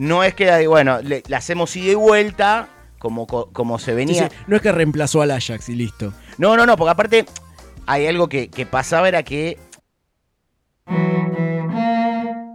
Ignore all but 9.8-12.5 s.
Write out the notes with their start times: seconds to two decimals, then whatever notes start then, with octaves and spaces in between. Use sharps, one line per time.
10.88 E3 F#3
11.33 E3
11.73 A#3